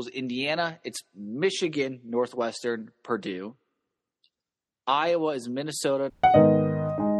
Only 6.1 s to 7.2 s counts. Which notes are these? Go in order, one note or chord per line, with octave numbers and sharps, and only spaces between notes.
F#5
G#2 D#3 B3 D#4 D#5
G#3 D#4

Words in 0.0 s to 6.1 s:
is Indiana. It's Michigan, Northwestern, Purdue. Iowa is Minnesota,